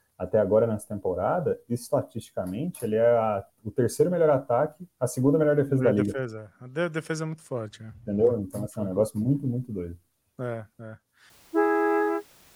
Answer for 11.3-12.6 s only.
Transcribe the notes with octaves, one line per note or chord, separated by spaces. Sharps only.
E4 G#4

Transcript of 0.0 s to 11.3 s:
até agora nessa temporada, estatisticamente, ele é a, o terceiro melhor ataque, a segunda melhor defesa da liga. Defesa. A defesa é muito forte. Né? Entendeu? Então, assim, é um negócio muito, muito doido. É, é.